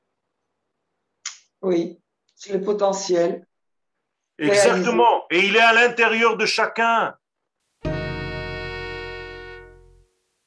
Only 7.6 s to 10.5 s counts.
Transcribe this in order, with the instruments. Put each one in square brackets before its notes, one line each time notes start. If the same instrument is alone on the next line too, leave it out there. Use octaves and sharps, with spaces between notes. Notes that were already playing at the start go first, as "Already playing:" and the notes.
[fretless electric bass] F1 C#3 E3 [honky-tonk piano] D#4 [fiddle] F#4 A#4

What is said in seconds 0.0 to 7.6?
Oui, c'est le potentiel. Exactement. Et il est à l'intérieur de chacun.